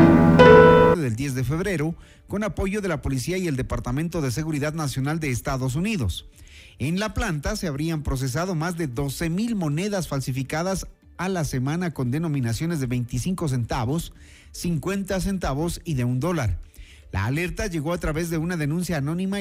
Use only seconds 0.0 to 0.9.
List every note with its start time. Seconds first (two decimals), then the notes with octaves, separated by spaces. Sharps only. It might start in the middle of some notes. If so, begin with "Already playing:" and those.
Already playing: F#1 E2 E3
0.39 B4
0.45 A4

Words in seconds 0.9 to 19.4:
del 10 de febrero con apoyo de la Policía y el Departamento de Seguridad Nacional de Estados Unidos. En la planta se habrían procesado más de 12 mil monedas falsificadas a la semana con denominaciones de 25 centavos, 50 centavos y de un dólar. La alerta llegó a través de una denuncia anónima